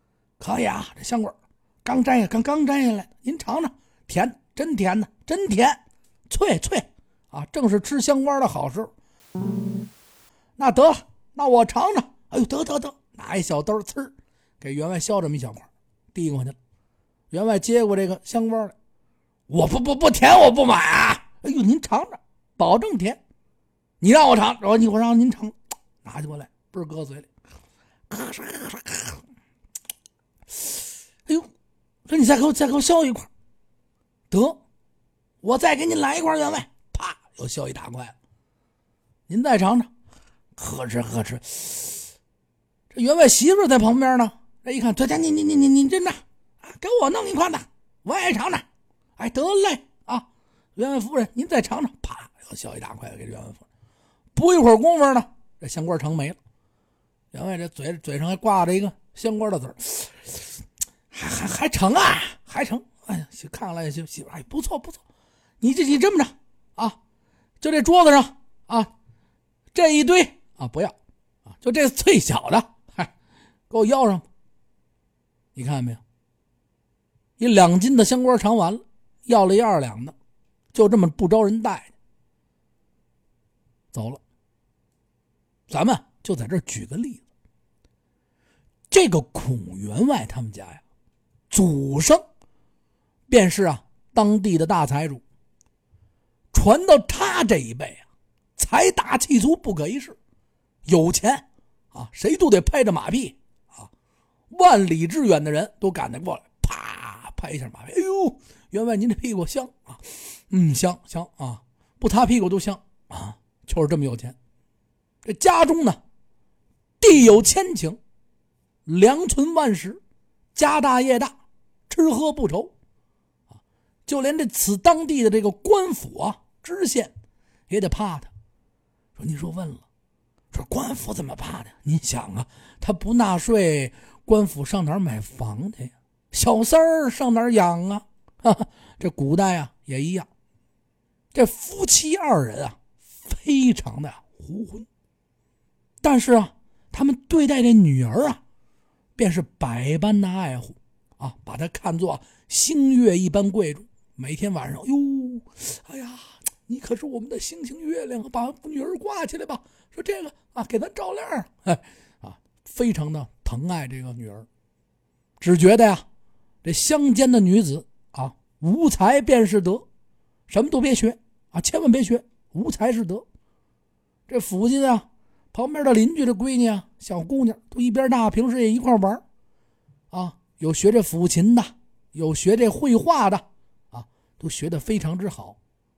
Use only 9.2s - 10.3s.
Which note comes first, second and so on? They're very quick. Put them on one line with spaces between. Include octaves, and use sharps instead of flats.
F#3 B2 G3 A3